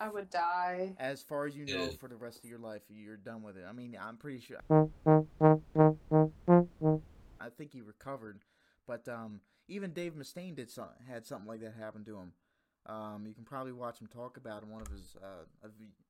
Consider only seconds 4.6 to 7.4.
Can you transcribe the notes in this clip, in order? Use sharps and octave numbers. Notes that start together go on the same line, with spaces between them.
D#3
D#3
D#3
D#3
D#3
F3
D#3